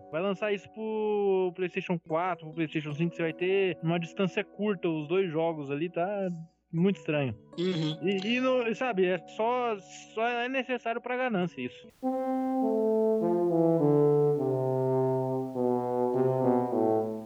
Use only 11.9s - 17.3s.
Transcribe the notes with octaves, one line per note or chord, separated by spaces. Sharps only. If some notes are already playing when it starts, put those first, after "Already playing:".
C4
A3
F3
E3
D3
C3
B2
C3
B2
A2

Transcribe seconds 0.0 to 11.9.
Vai lançar isso pro PlayStation 4, pro PlayStation 5, você vai ter uma distância curta os dois jogos ali, tá? muito estranho. Uhum. E, e sabe, é só, só é necessário pra ganância isso.